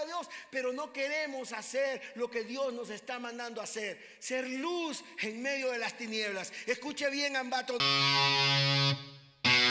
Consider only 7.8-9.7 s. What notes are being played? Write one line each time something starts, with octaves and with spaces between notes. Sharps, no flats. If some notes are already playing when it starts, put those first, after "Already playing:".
Already playing: C#3
B2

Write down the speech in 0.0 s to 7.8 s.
a Dios, pero no queremos hacer lo que Dios nos está mandando hacer, ser luz en medio de las tinieblas. Escuche bien Ambato